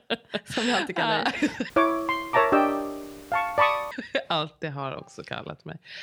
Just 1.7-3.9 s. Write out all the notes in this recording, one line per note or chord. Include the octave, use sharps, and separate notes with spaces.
E4 C#5 D6
C6
A#4 C#5 E5 A5 A#5 D6
D4 G4 D5 D#5 G5 E6
F5 A5 C#6
D5 A5 B5 C#6 D#6